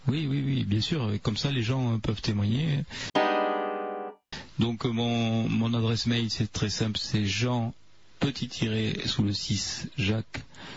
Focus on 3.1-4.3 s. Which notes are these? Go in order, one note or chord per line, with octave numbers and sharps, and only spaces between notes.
G3 G#3 B3 D4 D#4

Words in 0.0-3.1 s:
Oui, oui, oui, bien sûr. Comme ça, les gens peuvent témoigner.